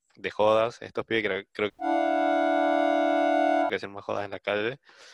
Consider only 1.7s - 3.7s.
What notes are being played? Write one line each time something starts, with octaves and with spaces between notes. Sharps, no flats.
D4 E4 F5 F#5